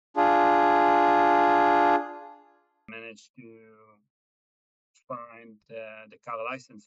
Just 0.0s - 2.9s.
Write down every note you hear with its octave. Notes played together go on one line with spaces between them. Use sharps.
D4 F4 G#4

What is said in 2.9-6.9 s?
managed to find the car license